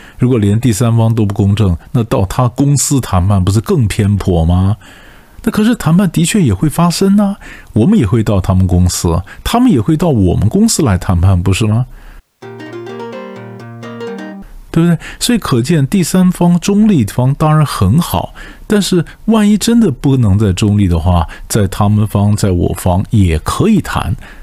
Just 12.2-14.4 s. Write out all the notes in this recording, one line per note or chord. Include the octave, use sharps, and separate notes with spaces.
A#2 G4
D#4
A#2
F4
A#3 G4
A#4
G3 C5
A#2
A#2
A#3 D#5
A#4
G3
D#4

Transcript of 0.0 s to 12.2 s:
如果连第三方都不公正，那到他公司谈判不是更偏颇吗？那可是谈判的确也会发生呢，我们也会到他们公司，他们也会到我们公司来谈判，不是吗？